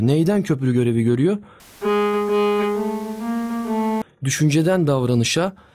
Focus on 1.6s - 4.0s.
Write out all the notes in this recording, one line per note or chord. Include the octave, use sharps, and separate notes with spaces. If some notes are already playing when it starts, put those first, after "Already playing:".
G#3
G#3
A3
A#3
A3